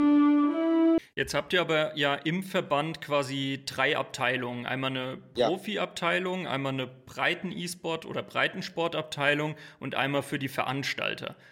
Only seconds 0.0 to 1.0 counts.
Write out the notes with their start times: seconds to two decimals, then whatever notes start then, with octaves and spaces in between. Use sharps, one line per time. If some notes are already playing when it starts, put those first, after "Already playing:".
Already playing: D4
0.49 E4